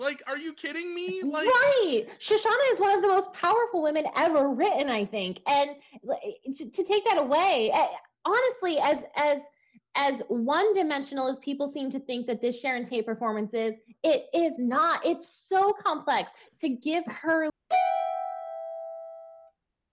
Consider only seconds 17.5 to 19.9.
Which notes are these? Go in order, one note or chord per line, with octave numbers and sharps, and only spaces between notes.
E5 F#5 G5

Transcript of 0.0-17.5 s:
Like, are you kidding me? Like, right. Shosanna is one of the most powerful women ever written, I think, and to take that away, eh, honestly, as as as one dimensional as people seem to think that this Sharon Tate performance is, it is not. It's so complex. To give her